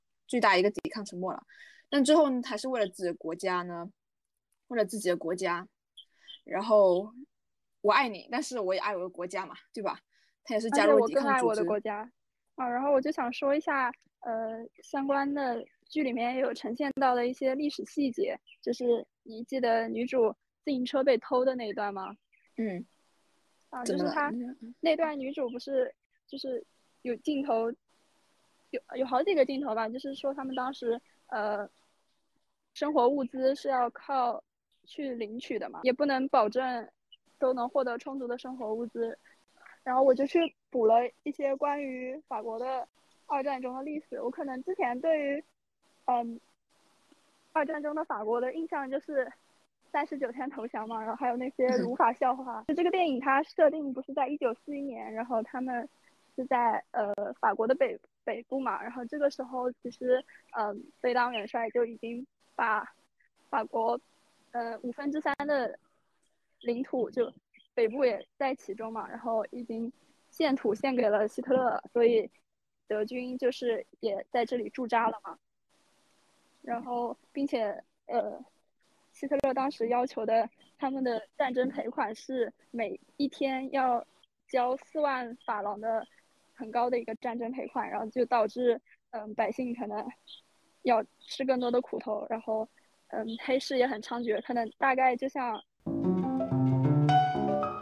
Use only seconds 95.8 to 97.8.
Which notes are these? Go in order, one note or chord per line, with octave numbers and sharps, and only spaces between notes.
A1
F#3
C4
E5
C3
C3
D3
F#5
C#2
D5
D#6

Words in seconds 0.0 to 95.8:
最大一个抵抗，沉默了。但最后呢，他是为了自己的国家呢，为了自己的国家，然后我爱你，但是我也爱我的国家嘛，对吧？他也是加入抵抗组织。我更爱我的国家啊！然后我就想说一下，呃，相关的。剧里面也有呈现到的一些历史细节，就是你记得女主自行车被偷的那一段吗？嗯，啊，就是他？那段女主不是就是有镜头，有有好几个镜头吧，就是说他们当时呃生活物资是要靠去领取的嘛，也不能保证都能获得充足的生活物资，然后我就去补了一些关于法国的二战中的历史，我可能之前对于嗯，二战中的法国的印象就是三十九天投降嘛，然后还有那些如法笑话。就这个电影它设定不是在一九四一年，然后他们是在呃法国的北北部嘛，然后这个时候其实嗯贝当元帅就已经把法国呃五分之三的领土就北部也在其中嘛，然后已经献土献给了希特勒，所以德军就是也在这里驻扎了嘛。然后，并且，呃，希特勒当时要求的他们的战争赔款是每一天要交四万法郎的很高的一个战争赔款，然后就导致，嗯，百姓可能要吃更多的苦头，然后，嗯，黑市也很猖獗，可能大概就像